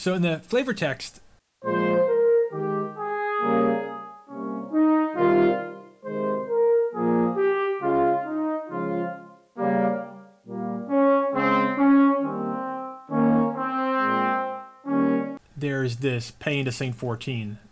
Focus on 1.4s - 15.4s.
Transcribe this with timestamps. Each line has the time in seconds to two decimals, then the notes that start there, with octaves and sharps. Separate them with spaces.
1.64 A#2 F3 G#3 C5
2.09 A#4
2.52 D#3 G#3 G4
2.97 G#4
3.41 C#3 G3 A#3
4.29 C3 G3 A#3 C#4
4.73 D#4
5.17 C3 D#3 G3 F4
6.05 C3 D#3 G#3 C5
6.49 A#4
6.93 A#2 F3 A#3 G#4
7.38 G4
7.82 C#3 G#3 F4
8.26 D#4
8.69 C#3 F3 G#3 F4
9.58 C#3 G3 A#3
10.46 A#2 G3 A#3
10.90 C#4
11.34 C#3 G#3 C4
11.78 C#4
12.22 D#3 G3 A#3 C4
13.10 D#3 A#3 C#4
13.55 C4
13.98 A#2 G#3
14.87 D#3 G3 A#3 C#4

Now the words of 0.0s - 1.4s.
So in the flavor text,